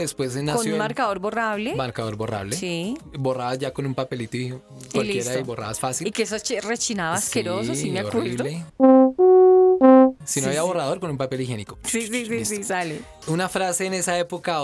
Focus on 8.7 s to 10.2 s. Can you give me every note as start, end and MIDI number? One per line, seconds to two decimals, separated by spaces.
8.81 9.06 60
9.20 9.74 66
9.81 10.05 60